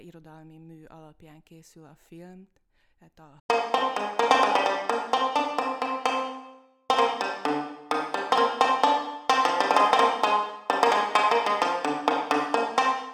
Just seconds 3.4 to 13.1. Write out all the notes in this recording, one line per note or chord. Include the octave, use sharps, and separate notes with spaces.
A#3
C4
G#3
A#3
C4
G#3
G3
G3
A#3
C4
D4
C4
C4
C4
C4
A#3
G3
D3
D#3
G3
C4
A#3
C4
D4
C4
F3
G3
G3
G#3
C4
A#3
G#3
G3
A#3
G#3
G#3
A#3
G#3
F3
D3
D#3
D3
A#3
C4